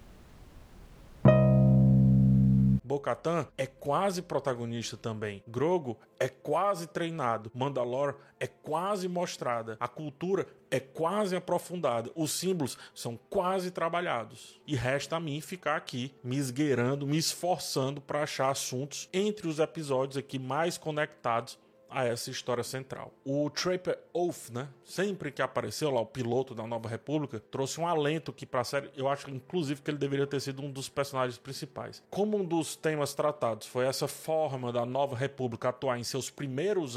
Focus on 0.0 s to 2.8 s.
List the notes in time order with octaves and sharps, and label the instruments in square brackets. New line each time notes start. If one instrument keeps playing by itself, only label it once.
[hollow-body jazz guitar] C2 D#5